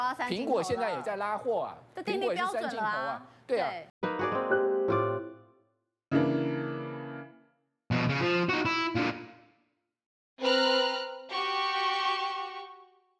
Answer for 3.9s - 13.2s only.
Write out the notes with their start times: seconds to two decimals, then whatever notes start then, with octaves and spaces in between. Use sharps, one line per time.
4.03 A#3 D#4 B4
4.19 F#4 G#4 D5
4.32 G#3 C4
4.50 G4 C5 F#6
4.88 A2 F4 D5
6.11 C#3 E3 A#3 D4
7.91 B2 F3
8.09 C#3
8.21 F3
8.49 D#4 F#4
8.66 E4
8.96 A#2 D3
10.42 C4 B4 A#5 F6 F#6
11.31 F#4 G4 C#6